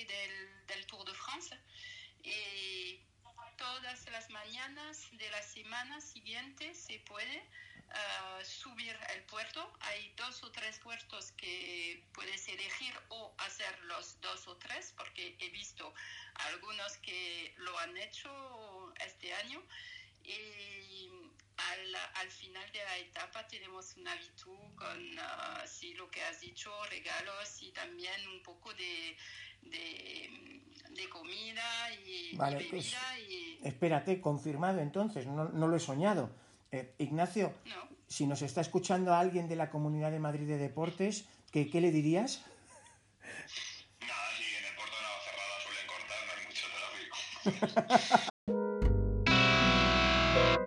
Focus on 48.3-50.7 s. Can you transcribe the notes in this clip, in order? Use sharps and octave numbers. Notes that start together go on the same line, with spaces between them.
G#3 A#4 B4
G1 G2
B1 G3 C4 E4 F#4
F#3 B3
B4 C5 D#5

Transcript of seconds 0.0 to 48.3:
del, del Tour de France. Y todas las mañanas de la semana siguiente se puede ah, subir el puerto. Hay dos o tres puertos que puedes elegir o hacer los dos o tres, porque he visto algunos que lo han hecho este año. Y al, al final de la etapa tenemos un habitu con, ah, sí, lo que has dicho, regalos y también un poco de, de, de comida y, Vale, pues, bebida. y, Espérate, confirmado entonces, no, no lo he soñado. Eh, Ignacio, no. si nos está escuchando alguien de la Comunidad de Madrid de Deportes, ¿qué, qué le dirías? Nada, sí, en el puerto de Navacerrada suelen cortar, no hay mucho tráfico.